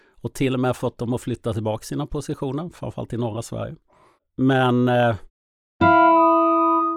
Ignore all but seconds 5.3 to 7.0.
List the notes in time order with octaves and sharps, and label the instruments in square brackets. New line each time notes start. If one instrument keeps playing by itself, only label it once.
[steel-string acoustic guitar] E4 [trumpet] F5
[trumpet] D#6